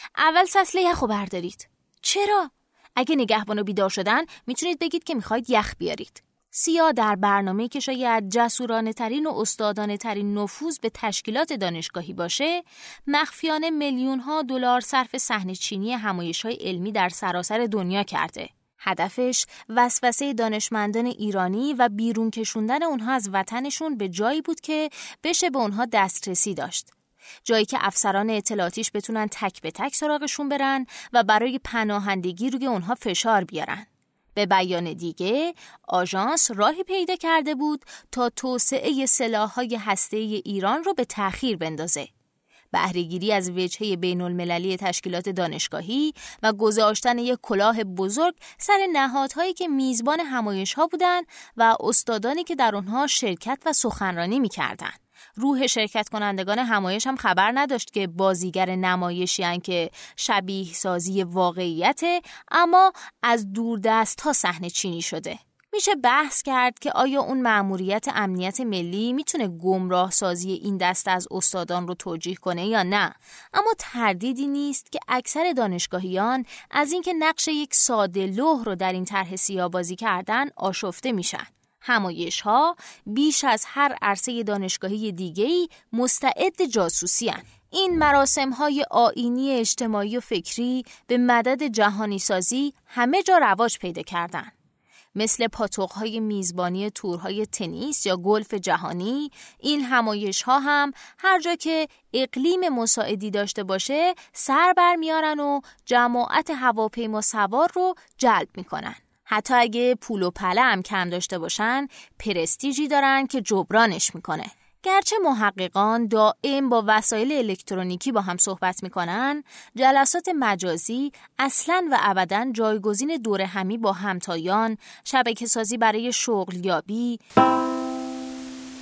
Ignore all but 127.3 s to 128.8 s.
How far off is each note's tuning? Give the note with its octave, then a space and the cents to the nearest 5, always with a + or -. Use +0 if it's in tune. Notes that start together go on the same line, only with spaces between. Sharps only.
C4 -10 E4 +0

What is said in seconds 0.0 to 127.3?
اول سسله یخو بردارید چرا اگه نگهبانو بیدار شدن می‌تونید بگید که می‌خواید یخ بیارید سیا در برنامه که شاید جسورانه ترین و استادانه ترین نفوذ به تشکیلات دانشگاهی باشه مخفیانه میلیون ها دلار صرف صحنه چینی همایش های علمی در سراسر دنیا کرده هدفش وسوسه دانشمندان ایرانی و بیرون کشوندن اونها از وطنشون به جایی بود که بشه به اونها دسترسی داشت. جایی که افسران اطلاعاتیش بتونن تک به تک سراغشون برن و برای پناهندگی روی اونها فشار بیارن. به بیان دیگه آژانس راهی پیدا کرده بود تا توسعه سلاح‌های هسته ایران رو به تأخیر بندازه. بهرهگیری از وجهه بین المللی تشکیلات دانشگاهی و گذاشتن یک کلاه بزرگ سر نهادهایی که میزبان همایش ها بودند و استادانی که در آنها شرکت و سخنرانی می‌کردند. روح شرکت کنندگان همایش هم خبر نداشت که بازیگر نمایشی که شبیه سازی واقعیته اما از دوردست ها صحنه چینی شده. میشه بحث کرد که آیا اون مأموریت امنیت ملی می‌تونه گمراه سازی این دست از استادان رو توجیه کنه یا نه اما تردیدی نیست که اکثر دانشگاهیان از اینکه نقش یک ساده لوح رو در این طرح سیاه بازی کردن آشفته میشن همایش ها بیش از هر عرصه دانشگاهی دیگه‌ای مستعد جاسوسی هن. این مراسم های آینی اجتماعی و فکری به مدد جهانی سازی همه جا رواج پیدا کردند. مثل های میزبانی تورهای تنیس یا گلف جهانی این همایش ها هم هر جا که اقلیم مساعدی داشته باشه سر برمیارن و جماعت هواپیما سوار رو جلب می‌کنن حتی اگه پول و پله هم کم داشته باشن پرستیجی دارن که جبرانش می‌کنه. گرچه محققان دائم با وسایل الکترونیکی با هم صحبت می‌کنن جلسات مجازی اصلا و ابدا جایگزین دور همی با همتایان شبکه سازی برای شغل یابی